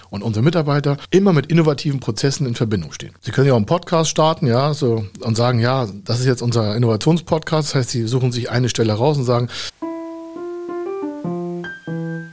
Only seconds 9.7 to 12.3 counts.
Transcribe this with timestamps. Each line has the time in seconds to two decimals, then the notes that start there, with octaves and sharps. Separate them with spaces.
9.82 E4
10.36 F4
10.69 F4
10.86 G4
11.02 D4
11.24 F3
11.64 G6
11.87 E3